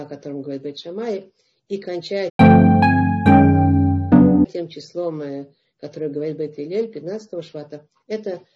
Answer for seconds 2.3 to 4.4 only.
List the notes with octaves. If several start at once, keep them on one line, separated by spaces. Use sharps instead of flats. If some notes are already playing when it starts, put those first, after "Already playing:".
G2 D3 F3 A3 C4 G5
G#5
F#2 D#3 G#3 C#4 G5
F2 C#3 F#3 B3 D4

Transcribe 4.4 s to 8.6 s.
тем числом, э, которое говорит Бет Илель, 15 швата, это